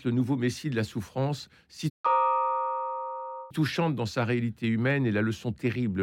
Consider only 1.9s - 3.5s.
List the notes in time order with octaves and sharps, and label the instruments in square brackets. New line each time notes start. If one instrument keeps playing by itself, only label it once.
[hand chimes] C5 A#5 D6 D#6